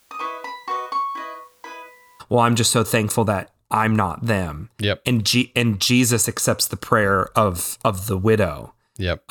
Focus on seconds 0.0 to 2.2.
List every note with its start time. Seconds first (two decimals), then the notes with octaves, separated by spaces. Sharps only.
0.11 D#6
0.19 E4 B4 D#5 C#6
0.44 B5
0.68 F#4 B4 D#5 C#6
0.92 C#6
1.15 E4 B4 D#5
1.64 E4 B4 D#5 B5